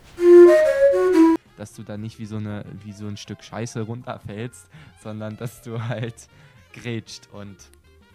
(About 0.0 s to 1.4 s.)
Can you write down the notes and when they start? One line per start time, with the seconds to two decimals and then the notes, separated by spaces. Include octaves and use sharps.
0.19 F4
0.47 D#5
0.65 C#5
0.92 F#4
1.13 E4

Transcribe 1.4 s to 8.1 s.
dass du dann nicht wie so, eine, wie so ein Stück Scheiße runterfällst, sondern dass du halt grätscht und